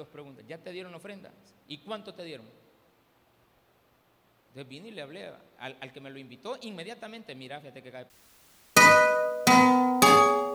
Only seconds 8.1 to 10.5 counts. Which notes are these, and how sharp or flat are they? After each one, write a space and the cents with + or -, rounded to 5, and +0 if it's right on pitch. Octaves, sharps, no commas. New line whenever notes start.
B4 +0 D#5 -10
B3 +35 A#4 +30
G#4 +0 C#5 +35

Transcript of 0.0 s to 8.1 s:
dos preguntas. ¿Ya te dieron ofrenda? ¿Y cuánto te dieron? Entonces vine y le hablé al, que me lo invitó inmediatamente. Mira, fíjate que acaba de